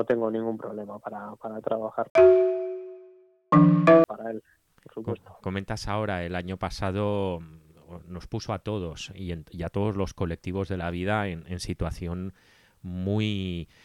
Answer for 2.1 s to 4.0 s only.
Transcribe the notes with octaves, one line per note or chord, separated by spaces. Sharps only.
F#4 E5
D#3 F3 D4
E4 B4 E5